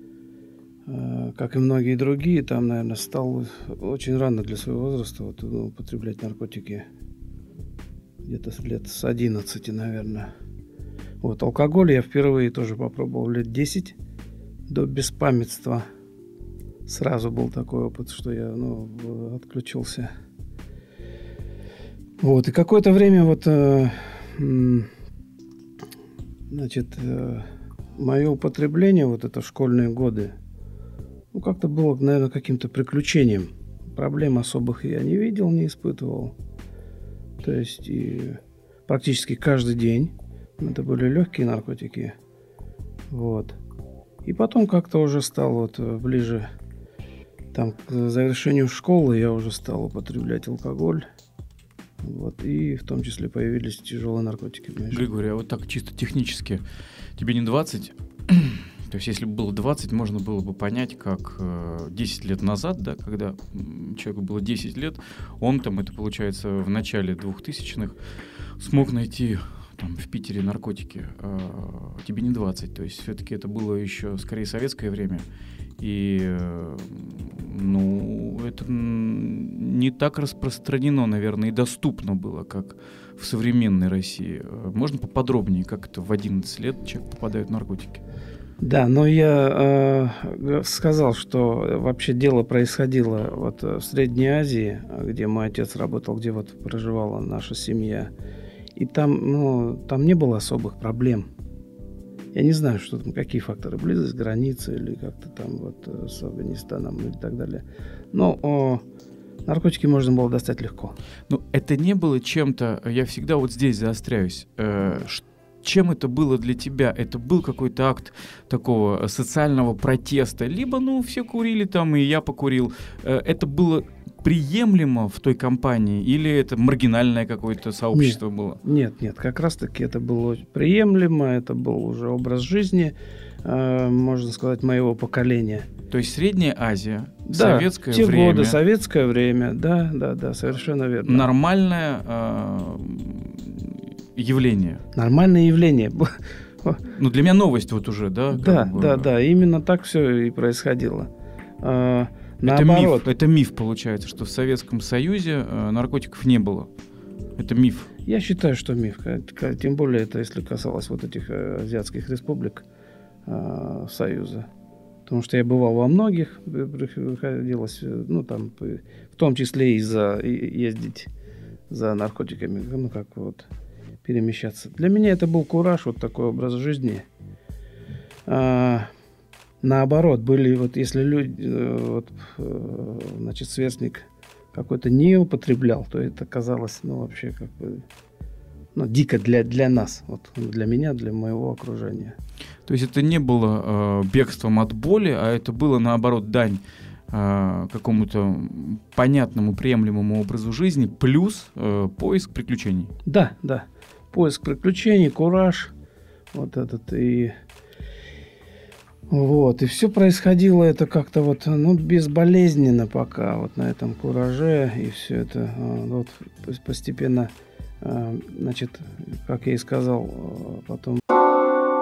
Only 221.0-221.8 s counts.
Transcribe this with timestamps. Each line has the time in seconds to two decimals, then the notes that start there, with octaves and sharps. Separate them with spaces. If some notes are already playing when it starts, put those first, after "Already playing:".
221.09 C4 D4 F#4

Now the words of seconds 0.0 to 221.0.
э, как и многие другие, там, наверное, стал очень рано для своего возраста вот, ну, употреблять наркотики где-то лет с 11, наверное. Вот, алкоголь я впервые тоже попробовал лет 10 до беспамятства. Сразу был такой опыт, что я ну, отключился. Вот, и какое-то время вот, э, значит, э, мое употребление, вот это школьные годы, ну, как-то было, наверное, каким-то приключением. Проблем особых я не видел, не испытывал. То есть и практически каждый день. Это были легкие наркотики. Вот. И потом как-то уже стал вот ближе там к завершению школы я уже стал употреблять алкоголь. Вот, и в том числе появились тяжелые наркотики. Григорий, а вот так чисто технически, тебе не 20, то есть, если бы было 20, можно было бы понять, как э, 10 лет назад, да, когда человеку было 10 лет, он там, это получается в начале 2000-х, смог найти там в Питере наркотики, а тебе не 20. То есть все-таки это было еще скорее советское время. И, э, ну, это не так распространено, наверное, и доступно было, как в современной России. Можно поподробнее, как это в 11 лет человек попадает в наркотики? Да, но я э, сказал, что вообще дело происходило вот в Средней Азии, где мой отец работал, где вот проживала наша семья. И там, ну, там не было особых проблем. Я не знаю, что там, какие факторы, близость границы или как-то там вот э, с Афганистаном и так далее. Но о, наркотики можно было достать легко. Ну, это не было чем-то, я всегда вот здесь заостряюсь, э, чем это было для тебя? Это был какой-то акт такого социального протеста? Либо, ну, все курили там, и я покурил. Э, это было приемлемо в той компании или это маргинальное какое-то сообщество нет, было? Нет, нет, как раз-таки это было приемлемо, это был уже образ жизни, э, можно сказать, моего поколения. То есть Средняя Азия, да, советское те время. годы, советское время, да, да, да, совершенно верно. Нормальное э, явление. Нормальное явление. Ну, для меня новость вот уже, да? Да, бы. да, да, именно так все и происходило. Э, Наоборот. Это миф, это миф получается, что в Советском Союзе э, наркотиков не было. Это миф. Я считаю, что миф. Тем более это если касалось вот этих э, азиатских республик э, Союза. Потому что я бывал во многих, приходилось, ну там, в том числе и за и ездить за наркотиками, ну как вот перемещаться. Для меня это был кураж, вот такой образ жизни. А, наоборот, были вот если люди, э, вот, э, значит, сверстник какой-то не употреблял, то это казалось, ну, вообще как бы ну, дико для, для нас, вот для меня, для моего окружения. То есть это не было э, бегством от боли, а это было наоборот дань э, какому-то понятному, приемлемому образу жизни, плюс э, поиск приключений. Да, да. Поиск приключений, кураж, вот этот и вот, и все происходило это как-то вот, ну, безболезненно пока, вот на этом кураже, и все это а, вот постепенно, а, значит, как я и сказал, а, потом в